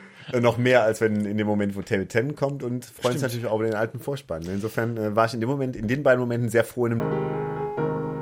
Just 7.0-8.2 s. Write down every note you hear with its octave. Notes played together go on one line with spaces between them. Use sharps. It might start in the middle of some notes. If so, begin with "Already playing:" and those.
Already playing: F1 D#2 D#3 G#3 C4
G4
G#4
G#4
F1 D#2 D#3 G#3 C4 A#4